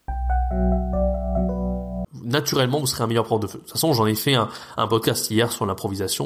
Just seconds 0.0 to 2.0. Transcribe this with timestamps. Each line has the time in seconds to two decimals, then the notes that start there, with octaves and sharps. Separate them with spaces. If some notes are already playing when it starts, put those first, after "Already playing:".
0.08 B1 G5
0.30 F#5
0.51 B2 F#3 E5
0.72 E5
0.93 B1 D5
1.14 E5
1.35 B2 F#3 E5
1.49 B4